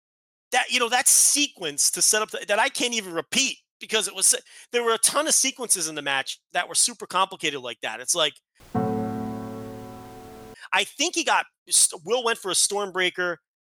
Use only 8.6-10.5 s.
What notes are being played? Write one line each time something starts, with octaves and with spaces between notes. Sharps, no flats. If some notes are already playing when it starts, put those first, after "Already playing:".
A2 F#3 A3 C4 F#4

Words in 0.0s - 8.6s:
That you know that sequence to set up the, that I can't even repeat because it was there were a ton of sequences in the match that were super complicated like that. It's like